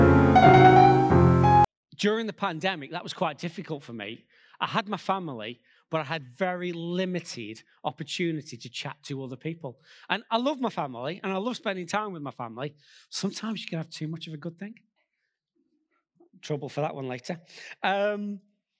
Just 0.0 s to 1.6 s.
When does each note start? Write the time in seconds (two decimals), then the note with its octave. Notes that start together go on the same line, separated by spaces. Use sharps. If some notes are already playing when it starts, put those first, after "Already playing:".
Already playing: F2 C#3 F3 A3 C4
0.35 F#5
0.42 C3 D#3 F#3 F5
0.54 F#5
0.65 F#5
0.76 G5
1.10 F2 C3 F3
1.44 G#5